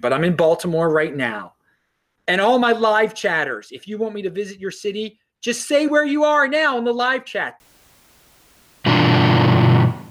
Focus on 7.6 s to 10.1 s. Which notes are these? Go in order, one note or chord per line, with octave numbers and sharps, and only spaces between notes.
G2 B2 D3 E3 D4 F4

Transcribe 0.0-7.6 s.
But I'm in Baltimore right now. And all my live chatters, if you want me to visit your city, just say where you are now in the live chat.